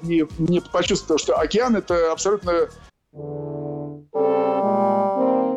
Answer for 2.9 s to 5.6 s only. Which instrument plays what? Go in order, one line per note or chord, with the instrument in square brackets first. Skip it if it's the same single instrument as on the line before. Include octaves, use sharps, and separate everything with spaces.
[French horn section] E2 D3
[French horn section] C#3 C4 A4 [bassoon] G3
[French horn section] A#2 G#3
D#3 A#3 C4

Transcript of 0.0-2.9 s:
не, не почувствовать, что океан это абсолютно